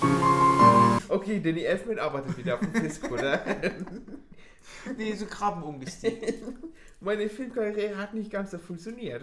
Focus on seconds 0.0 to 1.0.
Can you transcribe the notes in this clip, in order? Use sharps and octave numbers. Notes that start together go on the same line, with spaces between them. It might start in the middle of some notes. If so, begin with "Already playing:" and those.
C#3 F3 C#6
C6
C6
A#2 G3 C6